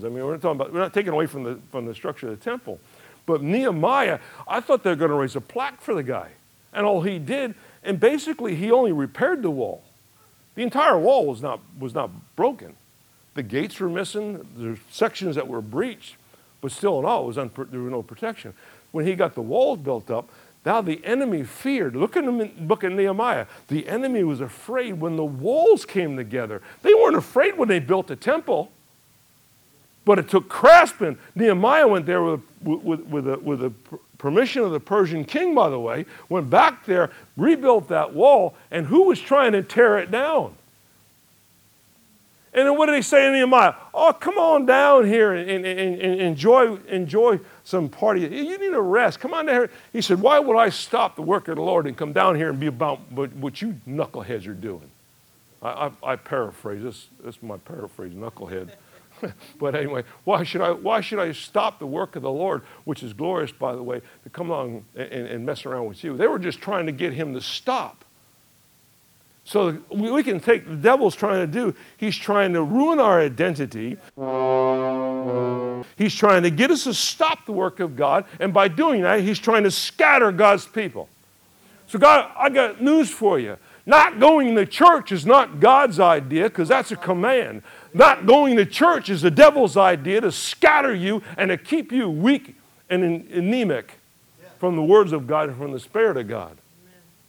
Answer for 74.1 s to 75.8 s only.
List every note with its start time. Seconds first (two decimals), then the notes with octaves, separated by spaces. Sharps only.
74.19 C3
75.22 B2